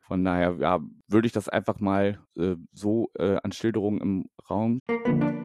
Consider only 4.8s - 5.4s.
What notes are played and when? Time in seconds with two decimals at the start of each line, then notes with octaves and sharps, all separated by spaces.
4.89 A#3
5.05 D3 F3 A#3 B3
5.21 D4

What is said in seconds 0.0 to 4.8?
Von daher ja, würde ich das einfach mal äh, so äh, an Schilderungen im Raum